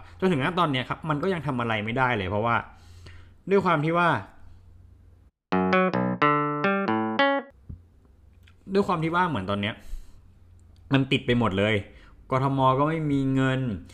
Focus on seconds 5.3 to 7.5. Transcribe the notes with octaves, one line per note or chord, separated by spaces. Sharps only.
F#2
F#3
B1
D3
G3
A2
C#4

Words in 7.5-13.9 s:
ด้วยความที่ว่าเหมือนตอนเนี้ยมันติดไปหมดเลยกทมก็ไม่มีเงิน